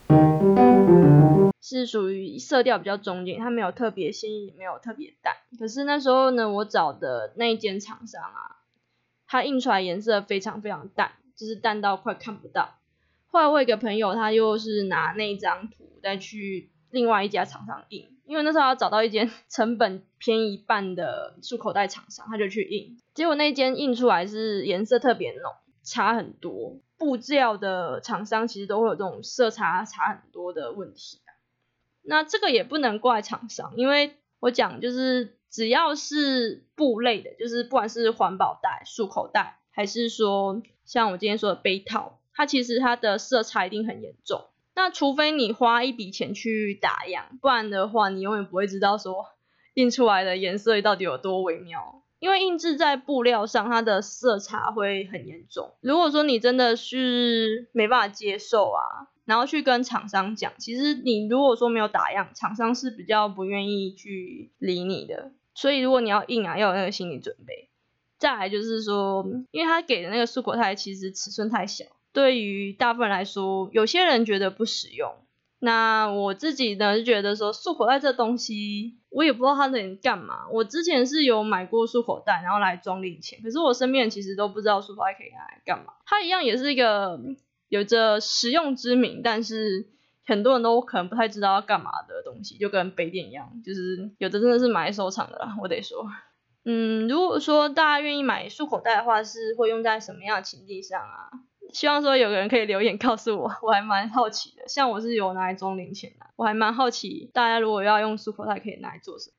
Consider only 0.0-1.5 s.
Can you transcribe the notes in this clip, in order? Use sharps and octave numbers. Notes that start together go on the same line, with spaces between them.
D#3
G3
B3
G3
F3
D3
D#3
G3